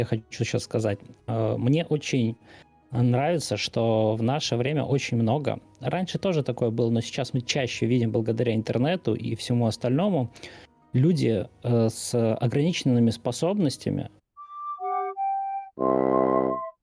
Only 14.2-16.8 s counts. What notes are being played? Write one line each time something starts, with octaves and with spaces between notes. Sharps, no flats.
D6
G4 F#5 D6
G5
C2 E5 C6